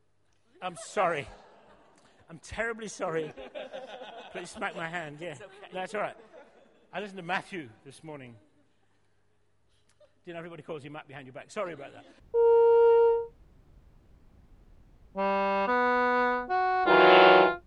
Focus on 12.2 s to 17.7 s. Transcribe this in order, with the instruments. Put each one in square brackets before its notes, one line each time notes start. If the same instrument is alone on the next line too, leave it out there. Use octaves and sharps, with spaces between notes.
[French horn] A#4
[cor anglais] G3
B3
F#4
[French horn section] D#3 E3 F#3 [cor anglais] F4